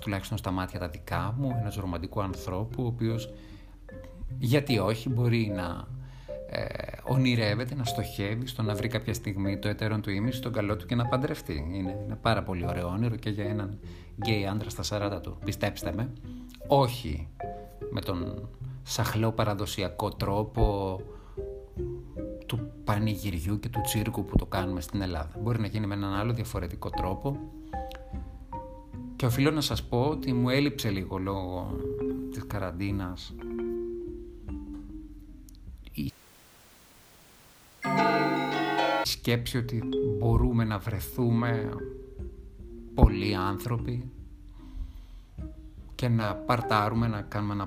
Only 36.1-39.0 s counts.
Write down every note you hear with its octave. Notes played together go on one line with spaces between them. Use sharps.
D3 G3 C4 G#6 C7
D#4 E4 A4 A#4 A5
G#5
D#4 E4 G#4 F5 F#5 C#6
C5 C#5 E5 F#5 G#5 A#5